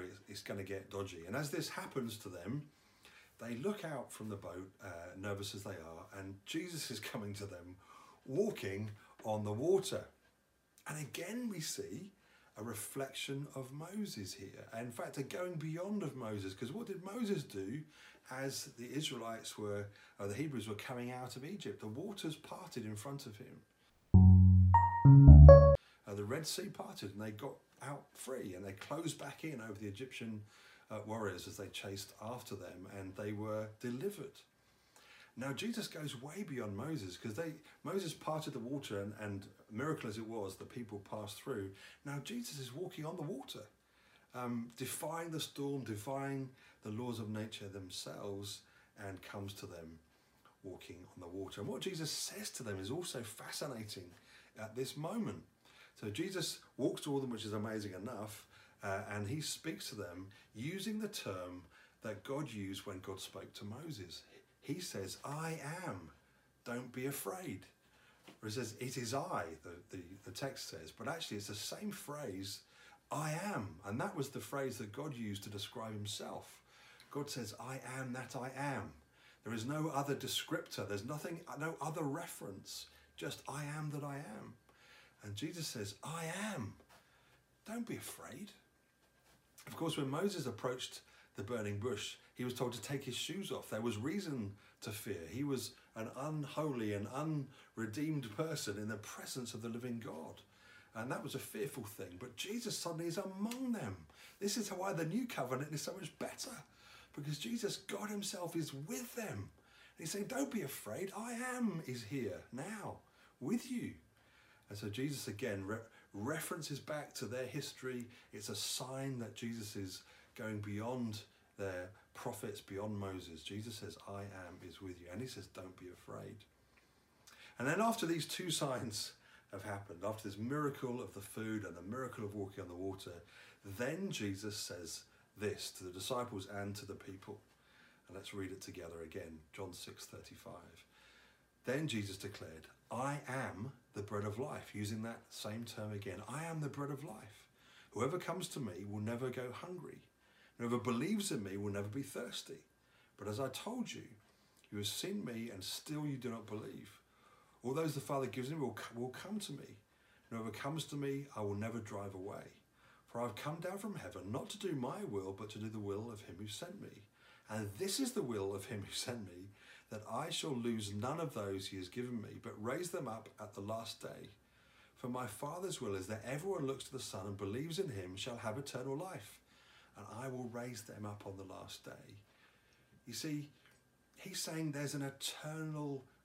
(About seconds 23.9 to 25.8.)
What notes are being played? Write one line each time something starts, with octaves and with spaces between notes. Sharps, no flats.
F#2
A#5
C#3
D2
C#5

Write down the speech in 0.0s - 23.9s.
It's, it's going to get dodgy. And as this happens to them, they look out from the boat, uh, nervous as they are, and Jesus is coming to them, walking on the water. And again, we see a reflection of Moses here. In fact, a going beyond of Moses, because what did Moses do as the Israelites were, or the Hebrews were coming out of Egypt? The waters parted in front of him.